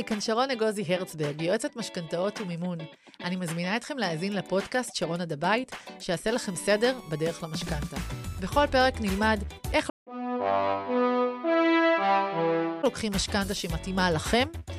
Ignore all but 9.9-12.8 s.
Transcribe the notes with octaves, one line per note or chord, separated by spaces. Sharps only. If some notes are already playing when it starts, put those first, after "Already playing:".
B3
G2
B3
E4
G3
E3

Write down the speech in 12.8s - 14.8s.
לוקחים משכנתה שמתאימה לכם,